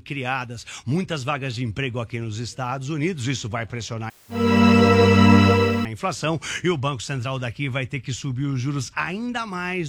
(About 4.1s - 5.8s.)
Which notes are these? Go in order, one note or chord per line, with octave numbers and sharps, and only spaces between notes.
G2 A#3 B5 E6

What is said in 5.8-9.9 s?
a inflação e o Banco Central daqui vai ter que subir os juros ainda mais